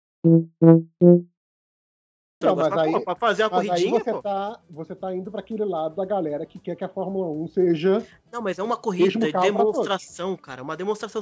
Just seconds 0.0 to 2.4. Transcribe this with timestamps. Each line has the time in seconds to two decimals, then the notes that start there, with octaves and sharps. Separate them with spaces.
0.25 E3
0.62 E3
1.01 F3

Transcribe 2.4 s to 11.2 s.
você não, mas aí- Pô, pra fazer aí corridinha, você pô. tá, você tá indo pra aquele lado da galera que quer que a Fórmula 1 seja. Não, mas é uma corrida Mesmo de demonstração, cara. Uma demonstração